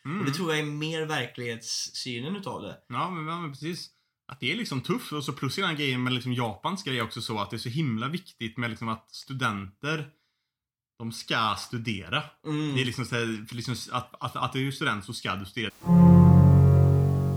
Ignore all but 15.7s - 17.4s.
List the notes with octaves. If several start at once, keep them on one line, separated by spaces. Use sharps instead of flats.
F#1 F#2 C#3 F3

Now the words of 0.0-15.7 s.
Mm. Och det tror jag är mer verklighetssynen utav det. Ja, men, ja, men precis. Att det är liksom tufft. Och så plus i den grejen med liksom Japans grej också så att det är så himla viktigt med liksom att studenter de ska studera. Mm. Det är liksom här, liksom att, att, att du är student så ska du studera.